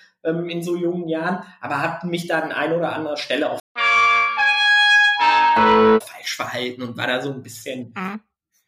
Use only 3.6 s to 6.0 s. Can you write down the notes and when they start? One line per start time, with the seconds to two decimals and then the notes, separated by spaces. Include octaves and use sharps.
3.76 A#3 C#5 D6
4.38 G#5
5.20 C4 D#4 A4 A#5
5.56 A2 B4